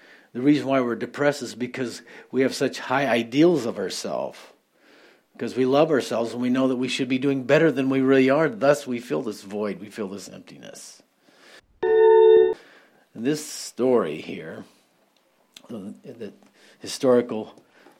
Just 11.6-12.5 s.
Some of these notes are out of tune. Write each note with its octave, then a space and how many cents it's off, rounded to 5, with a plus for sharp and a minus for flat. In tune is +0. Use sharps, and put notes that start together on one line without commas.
F#4 +0 A4 +0 A#5 -45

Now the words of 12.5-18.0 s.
And this story here, the historical